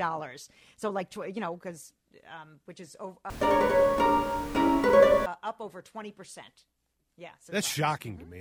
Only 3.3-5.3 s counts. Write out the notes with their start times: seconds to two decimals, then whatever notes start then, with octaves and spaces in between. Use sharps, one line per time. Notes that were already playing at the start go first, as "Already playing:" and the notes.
3.41 D4 A#4 D5
3.51 C#5
3.61 B4
3.69 C#5
3.98 D4 A#4
4.55 C#4 E4 A#4 D5
4.84 B4
4.93 C#5
5.02 D5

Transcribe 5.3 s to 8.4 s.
up over twenty percent. Yeah, so That's shocking to me.